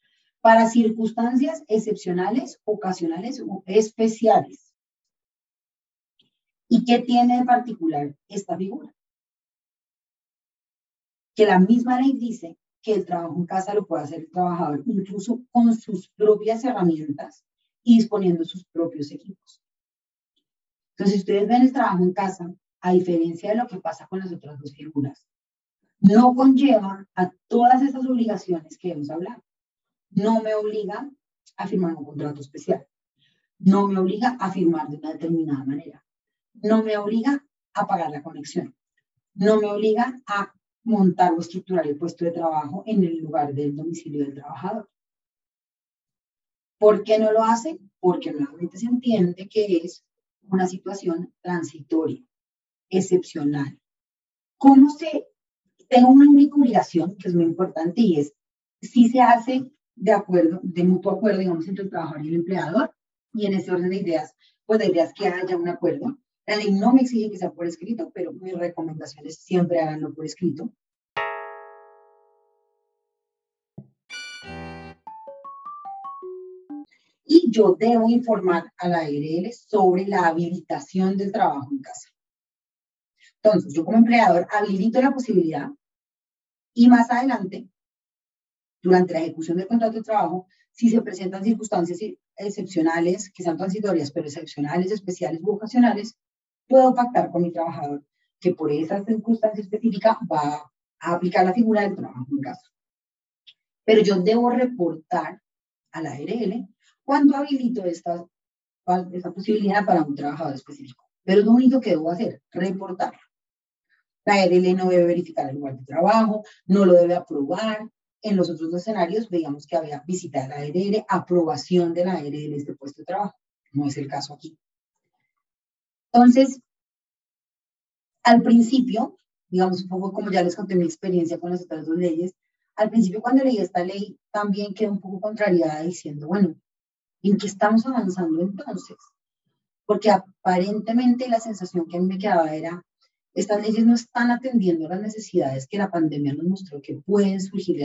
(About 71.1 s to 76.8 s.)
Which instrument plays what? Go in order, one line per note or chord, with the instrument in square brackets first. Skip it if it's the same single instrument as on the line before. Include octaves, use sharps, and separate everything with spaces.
[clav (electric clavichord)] G#4 A#4 C#5 E5 A5 A#5
[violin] D6 F#6
[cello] E2 [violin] G4
[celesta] A5
C#5
C#6
D6
G5
C#6
F#4
D4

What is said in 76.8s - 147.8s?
Y yo debo informar a la ARL sobre la habilitación del trabajo en casa. Entonces, yo como empleador habilito la posibilidad y más adelante, durante la ejecución del contrato de trabajo, si se presentan circunstancias excepcionales, que sean transitorias, pero excepcionales, especiales u ocasionales, puedo pactar con mi trabajador que por esa circunstancia específica va aplicar la figura del trabajo en casa. Pero yo debo reportar a la ARL cuando habilito esta, esta posibilidad para un trabajador específico. Pero lo único que debo hacer, reportar. La ARL no debe verificar el lugar de trabajo, no lo debe aprobar, en los otros escenarios veíamos que había visita de la ARL, aprobación de la ARL de este puesto de trabajo. No es el caso aquí. Entonces, al principio, digamos un poco como ya les conté mi experiencia con las otras dos leyes, al principio cuando leí esta ley también quedé un poco contrariada diciendo, bueno, ¿en qué estamos avanzando entonces? Porque aparentemente la sensación que a mí me quedaba era, estas leyes no están atendiendo las necesidades que la pandemia nos mostró que pueden surgir